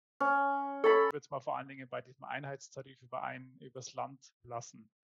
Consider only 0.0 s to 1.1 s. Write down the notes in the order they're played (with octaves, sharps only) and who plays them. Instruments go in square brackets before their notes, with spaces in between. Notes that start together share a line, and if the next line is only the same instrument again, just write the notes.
[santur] C#4
[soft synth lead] A4 [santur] C#5 A5 B5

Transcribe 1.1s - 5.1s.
würde es mal vor allen Dingen bei diesem Einheitstarif über ein, übers Land lassen.